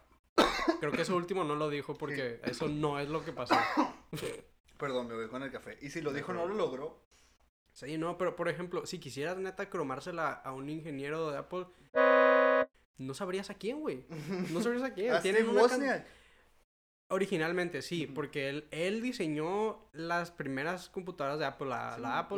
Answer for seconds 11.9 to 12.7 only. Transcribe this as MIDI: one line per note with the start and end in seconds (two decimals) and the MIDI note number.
11.96 12.61 60
11.96 12.61 71
11.96 12.61 73
11.96 12.61 75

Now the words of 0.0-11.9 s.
Creo que eso último no lo dijo porque eso no es lo que pasó. Perdón, me voy con el café. Y si lo dijo, no lo logró. Sí, no, pero por ejemplo, si quisieras neta cromársela a un ingeniero de Apple,